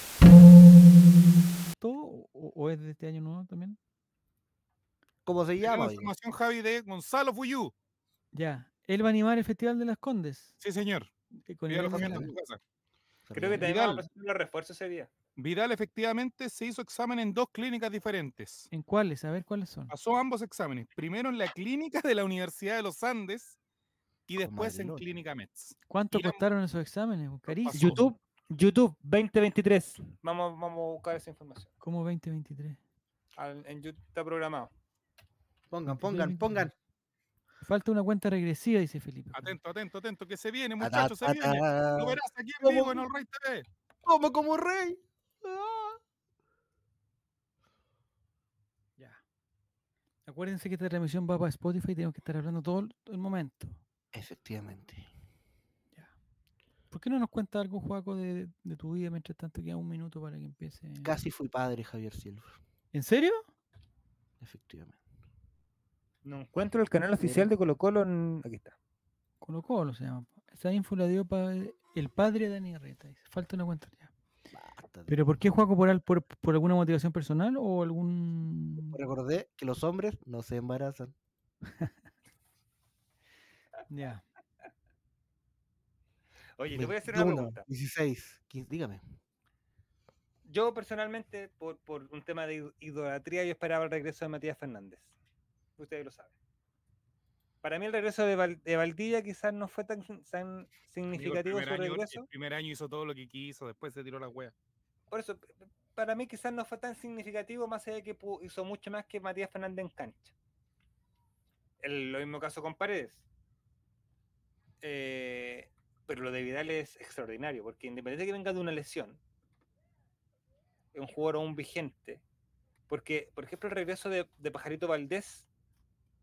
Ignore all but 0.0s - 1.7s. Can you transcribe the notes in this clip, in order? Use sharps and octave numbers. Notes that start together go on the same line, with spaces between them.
E3 F3